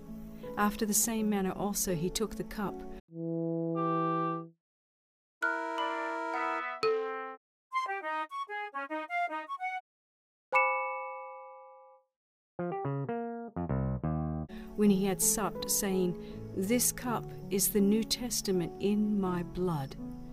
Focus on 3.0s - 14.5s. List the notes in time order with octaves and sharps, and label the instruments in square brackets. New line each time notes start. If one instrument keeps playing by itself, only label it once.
[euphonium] E3
[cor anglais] G4
[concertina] E4 A#4 [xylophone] F6 F#6
[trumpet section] D4 D5 [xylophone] B5
[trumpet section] B3 E5 [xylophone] F#5
[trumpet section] C4 [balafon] A4
[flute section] C6
G4
D#4
C#6
G#4
C#4
D#4
F5
D#4
C#6
F#5
[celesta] C5 G#5 B5 D6 C#7 E7
[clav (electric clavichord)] F3
G4
C#3
A#3
F2
C2
D#2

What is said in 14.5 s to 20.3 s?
when he had supped, saying, this cup is the New Testament in my blood.